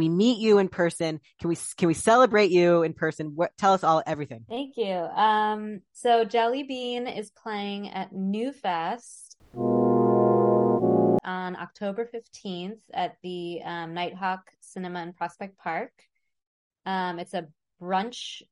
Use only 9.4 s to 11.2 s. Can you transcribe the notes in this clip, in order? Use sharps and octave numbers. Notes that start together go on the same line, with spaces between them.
B2 G#3 B3 F4 A#4
A#2 F3 G#3 C#4 F#4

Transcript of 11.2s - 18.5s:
on October 15th at the um, Nighthawk Cinema in Prospect Park. Um, it's a brunch